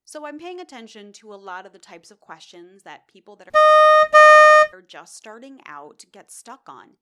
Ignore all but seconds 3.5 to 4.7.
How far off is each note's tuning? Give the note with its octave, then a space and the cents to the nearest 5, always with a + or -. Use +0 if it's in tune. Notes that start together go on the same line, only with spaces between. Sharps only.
D#5 -20
D#5 -30